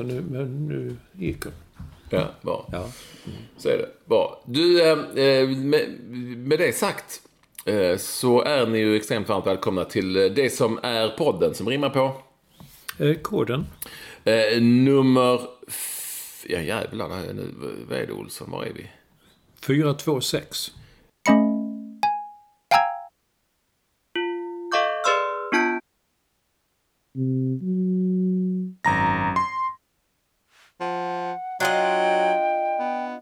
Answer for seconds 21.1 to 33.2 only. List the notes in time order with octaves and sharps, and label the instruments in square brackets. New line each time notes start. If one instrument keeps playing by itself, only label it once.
[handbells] A3 C#4 D#5 B5 C#7
G#5
F5 G5 G#5 A#5 E6 G#6
F4
A4 D#5 F5 C#6 D6 G6
G#4 B4 D5 C6 E6 F6
B3 D4 F4 A5 G6 D7
[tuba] C3
F#3
[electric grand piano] G#1 A#5 A#6 [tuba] F#2
[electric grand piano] C6
[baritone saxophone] F3 [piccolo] F#5
[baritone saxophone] F#3 [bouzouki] D4 F4 D#5 [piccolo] G5
[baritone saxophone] B3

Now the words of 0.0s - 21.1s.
nu, men nu gick hon. Ja, bra. Ja. Så är det. Bra. Du, eh, eh, med, med det sagt eh, så är ni ju extremt varmt välkomna till eh, det som är podden som rimmar på Eh, koden? nummer... Ja, jävlar. Nu, vad är det Olsson? Var är vi? 426.